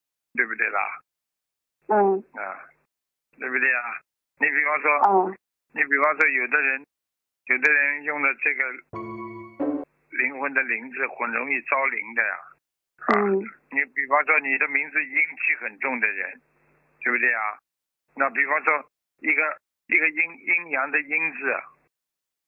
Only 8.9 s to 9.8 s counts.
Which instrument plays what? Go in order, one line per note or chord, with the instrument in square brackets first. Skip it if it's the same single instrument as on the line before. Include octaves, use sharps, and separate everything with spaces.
[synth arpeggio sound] A2 F4 B5 C#6 C#7
C#4 D4 E4 F#4 A4 C5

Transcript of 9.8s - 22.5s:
灵魂的灵字，很容易招灵的呀。嗯。你比方说，你的名字阴气很重的人，对不对啊？那比方说，一个一个阴阴阳的阴字。